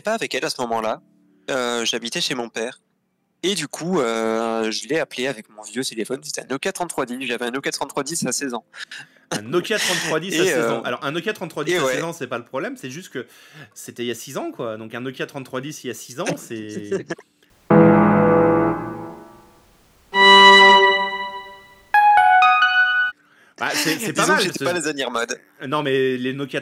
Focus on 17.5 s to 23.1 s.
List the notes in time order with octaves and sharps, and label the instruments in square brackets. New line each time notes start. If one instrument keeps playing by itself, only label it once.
[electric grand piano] A#1 E3 G#3
[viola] G3 B5
[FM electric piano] G#5
F#5
D#6
F#6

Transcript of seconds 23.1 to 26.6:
Bah, c'est, c'est pas mal. ce- pas les années mode. Non, mais les Nokia